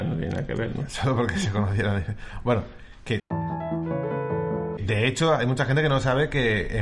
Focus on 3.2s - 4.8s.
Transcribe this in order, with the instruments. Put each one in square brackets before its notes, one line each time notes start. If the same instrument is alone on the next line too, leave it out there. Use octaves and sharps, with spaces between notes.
[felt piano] E2 [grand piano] A5
[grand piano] A5
[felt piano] E2 [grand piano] G#5
[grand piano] E5
[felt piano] E3
[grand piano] B4
[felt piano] C#3 [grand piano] C#5
[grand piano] A4
[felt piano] C#3 [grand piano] B4
[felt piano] E2 [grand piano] A4
[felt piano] C#2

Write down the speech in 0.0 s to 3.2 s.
no tiene nada que ver, ¿no? solo porque se conocieran. Bueno, que